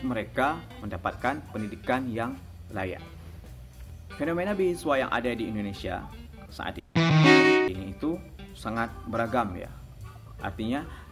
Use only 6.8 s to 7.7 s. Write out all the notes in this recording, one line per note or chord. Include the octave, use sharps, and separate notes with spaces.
E3
D#3
C#4 D#4 F#4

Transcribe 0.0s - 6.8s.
mereka mendapatkan pendidikan yang layak. Fenomena beasiswa yang ada di Indonesia saat